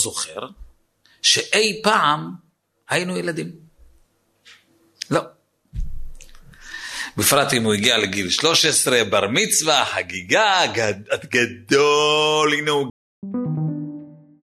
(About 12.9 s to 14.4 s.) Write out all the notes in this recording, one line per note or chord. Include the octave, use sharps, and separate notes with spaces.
G3
B3
D#3
D#3
D4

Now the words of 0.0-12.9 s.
זוכר שאי פעם היינו ילדים. לא. בפרט אם הוא הגיע לגיל 13, בר מצווה, חגיגה, גד... גדול, הנה הוא